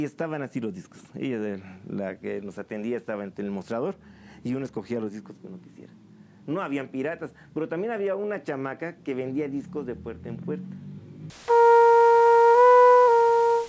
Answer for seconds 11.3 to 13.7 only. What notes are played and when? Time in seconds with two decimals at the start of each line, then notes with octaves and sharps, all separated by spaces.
11.50 A#4
12.55 B4
13.08 A#4